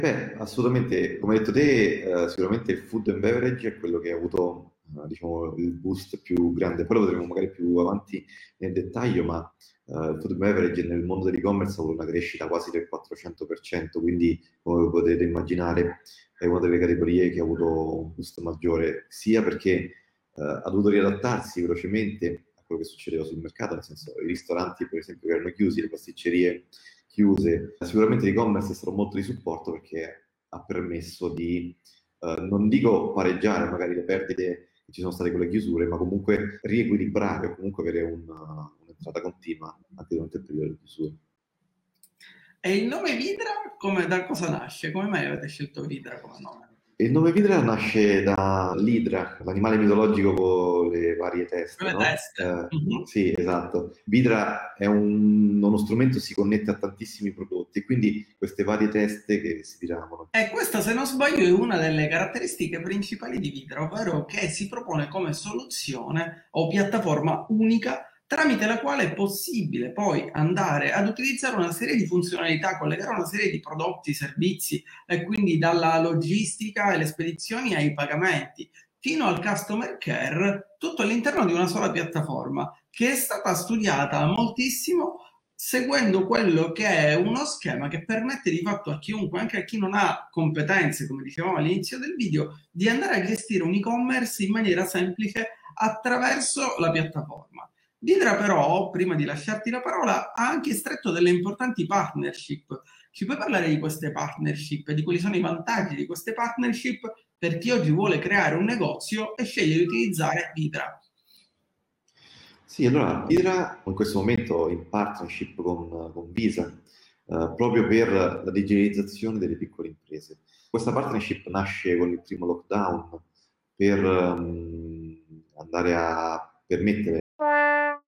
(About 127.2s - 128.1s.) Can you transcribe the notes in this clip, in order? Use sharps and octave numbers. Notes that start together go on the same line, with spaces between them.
D4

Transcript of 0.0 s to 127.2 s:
beh, assolutamente, come hai detto te, eh, sicuramente il food and beverage è quello che ha avuto diciamo, il boost più grande. Poi lo vedremo magari più avanti nel dettaglio, ma uh, il food beverage nel mondo dell'e-commerce ha avuto una crescita quasi del 400%, quindi come potete immaginare è una delle categorie che ha avuto un boost maggiore, sia perché uh, ha dovuto riadattarsi velocemente a quello che succedeva sul mercato, nel senso i ristoranti per esempio che erano chiusi, le pasticcerie chiuse. Sicuramente l'e-commerce è stato molto di supporto perché ha permesso di, uh, non dico pareggiare magari le perdite ci sono state quelle chiusure, ma comunque riequilibrare o comunque avere una, un'entrata continua anche durante il periodo di chiusura. E il nome Vidra come, da cosa nasce? Come mai avete scelto Vidra come nome? Il nome Vidra nasce dall'idra, l'animale mitologico con le varie teste. Le no? teste. Eh, mm-hmm. Sì, esatto. Vidra è un, uno strumento che si connette a tantissimi prodotti, quindi queste varie teste che si diramano. E questa, se non sbaglio, è una delle caratteristiche principali di Vidra, ovvero che si propone come soluzione o piattaforma unica tramite la quale è possibile poi andare ad utilizzare una serie di funzionalità, collegare una serie di prodotti, servizi e quindi dalla logistica e le spedizioni ai pagamenti. fino al customer care, tutto all'interno di una sola piattaforma che è stata studiata moltissimo seguendo quello che è uno schema che permette di fatto a chiunque, anche a chi non ha competenze, come dicevamo all'inizio del video, di andare a gestire un e-commerce in maniera semplice attraverso la piattaforma. Vidra però, prima di lasciarti la parola, ha anche stretto delle importanti partnership. Ci puoi parlare di queste partnership e di quali sono i vantaggi di queste partnership per chi oggi vuole creare un negozio e sceglie di utilizzare Vidra? Sì, allora Vidra in questo momento in partnership con, con Visa, eh, proprio per la digitalizzazione delle piccole imprese. Questa partnership nasce con il primo lockdown per um, andare a permettere